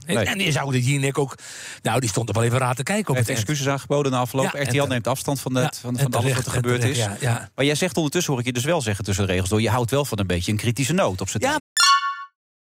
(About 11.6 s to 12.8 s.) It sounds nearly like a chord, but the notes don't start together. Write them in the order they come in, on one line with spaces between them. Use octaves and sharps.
A6 F6 C#6 F#6